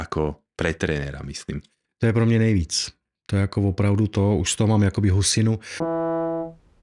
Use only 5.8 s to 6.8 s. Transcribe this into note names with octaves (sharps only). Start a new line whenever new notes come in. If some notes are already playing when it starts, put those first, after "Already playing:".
Already playing: E3